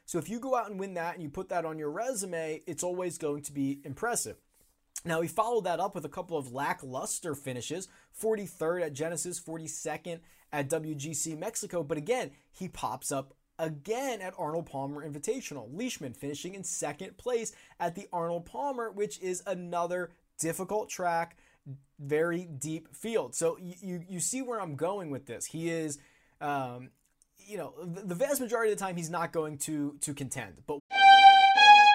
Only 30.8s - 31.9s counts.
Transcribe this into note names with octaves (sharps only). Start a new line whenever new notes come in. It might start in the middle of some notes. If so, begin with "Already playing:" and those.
G5
G#5